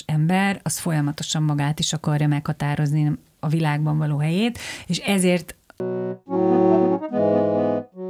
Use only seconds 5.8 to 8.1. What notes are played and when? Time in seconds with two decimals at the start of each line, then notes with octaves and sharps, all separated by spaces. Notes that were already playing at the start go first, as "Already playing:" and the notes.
Already playing: B2 F#3
6.28 A2 F#3 C#4
6.50 B3
6.70 A3
6.81 B3
6.91 C#4
7.00 D#4
7.11 G#3 B3
7.14 G#2 E3
7.33 B3
7.53 B3
7.95 F#3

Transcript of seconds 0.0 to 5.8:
ember, az folyamatosan magát is akarja meghatározni a világban való helyét, és ezért